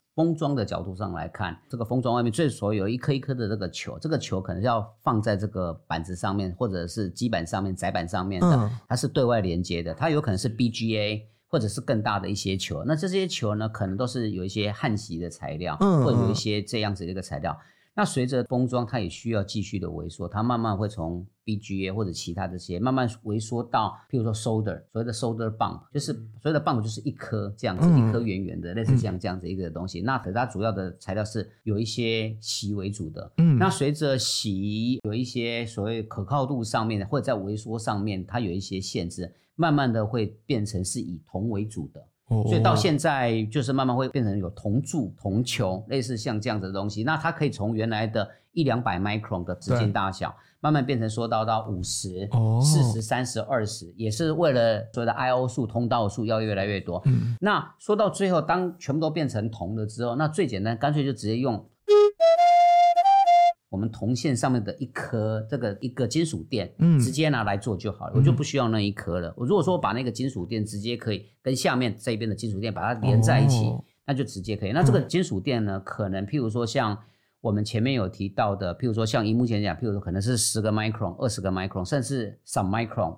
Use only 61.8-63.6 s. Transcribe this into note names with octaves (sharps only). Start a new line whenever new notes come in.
G#4
E5
F5
F5
G5
F5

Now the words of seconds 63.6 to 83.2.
我们铜线上面的一颗这个一个金属垫，嗯，直接拿来做就好了。我就不需要那一颗了。我如果说把那个金属垫直接可以跟下面这边的金属垫把它连在一起。那就直接可以。那这个金属店呢，可能譬如说像 我们前面有提到的，譬如说像以目前讲，譬如说可能是十个 micron、二十个 micron，甚至 some micron。